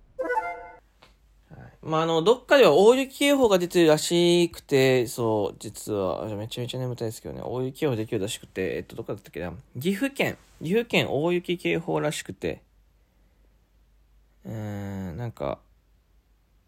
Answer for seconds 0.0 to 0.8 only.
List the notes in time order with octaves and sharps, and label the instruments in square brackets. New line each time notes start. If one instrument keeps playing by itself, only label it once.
[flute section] C5
E4
B4
A5
F5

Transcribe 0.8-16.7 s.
はい、まあ、あの、どっかでは大雪警報が出てるらしくて、そう、実は、めちゃめちゃ眠たいですけどね、大雪警報できるらしくて、えっと、どこだったっけな、岐阜県、岐阜県大雪警報らしくて、うーん、なんか、